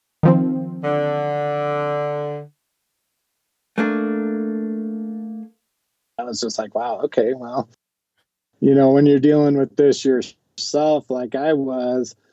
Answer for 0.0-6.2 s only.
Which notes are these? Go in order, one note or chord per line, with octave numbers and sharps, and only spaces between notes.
D#3 F3 C4
D3
A3 A#3 D4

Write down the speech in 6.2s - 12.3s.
I was just like, wow, okay, well, you know, when you're dealing with this yourself, like I was,